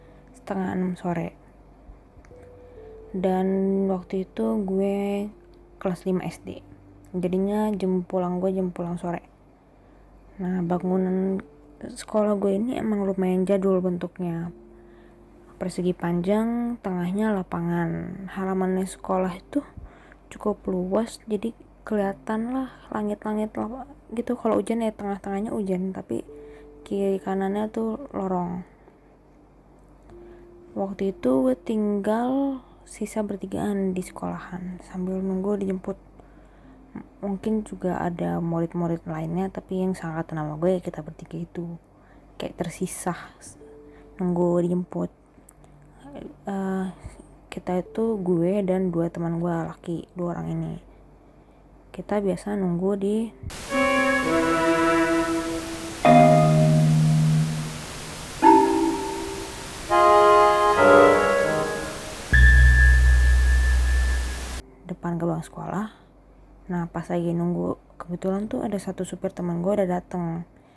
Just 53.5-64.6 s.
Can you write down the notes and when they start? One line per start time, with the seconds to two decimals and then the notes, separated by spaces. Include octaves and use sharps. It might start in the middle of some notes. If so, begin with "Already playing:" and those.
53.71 C4 C#5
54.25 E3 E4
56.05 D#2 B3 D#5 F5
58.42 C#4 D#4 E4 G4 A#5
59.91 F4 G#4 D#5
60.77 G2 F#3 G#3 A#4 E5
61.13 C#5
61.43 D#3 G#3
62.33 B1 G#6 A6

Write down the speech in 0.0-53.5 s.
setengah enam sore. Dan waktu itu gue kelas 5 SD jadinya jam pulang gue jam pulang sore. Nah bangunan sekolah gue ini emang lumayan jadul bentuknya. Persegi panjang tengahnya lapangan. Halamannya sekolah itu cukup luas jadi kelihatan lah langit-langit gitu. Kalau hujan ya tengah-tengahnya hujan tapi kiri kanannya tuh lorong. Waktu itu gue tinggal sisa bertigaan di sekolahan sambil nunggu dijemput. Mungkin juga ada murid-murid lainnya tapi yang sangat nama gue ya kita bertiga itu. Kayak tersisa nunggu dijemput. Uh, kita itu gue dan dua teman gue laki dua orang ini kita biasa nunggu di